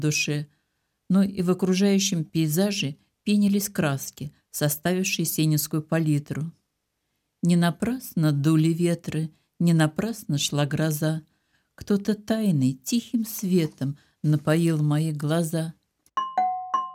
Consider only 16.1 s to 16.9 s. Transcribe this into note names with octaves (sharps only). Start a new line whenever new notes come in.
C6
F#5
C6